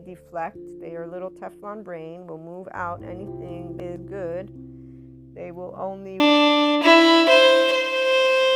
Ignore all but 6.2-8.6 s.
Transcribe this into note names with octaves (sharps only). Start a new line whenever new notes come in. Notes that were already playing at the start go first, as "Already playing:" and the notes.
Already playing: D4
E4
C5
C5